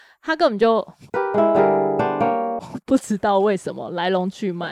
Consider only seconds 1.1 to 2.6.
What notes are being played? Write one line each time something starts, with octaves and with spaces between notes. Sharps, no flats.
G4 A#4 B4
G#3 E4
D3 G3 G#4 A#4
B3 D4 C5
A#3 C#5 G5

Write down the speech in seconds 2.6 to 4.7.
不知道为什么来龙去脉。